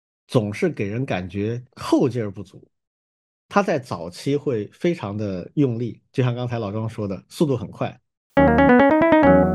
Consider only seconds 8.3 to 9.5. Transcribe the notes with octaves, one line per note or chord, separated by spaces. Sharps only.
D#2 D#3 F#3 C#4
A#3
C#4
B3
C#4
D#4
E4
D#4
E2 D#3 F#3 C#4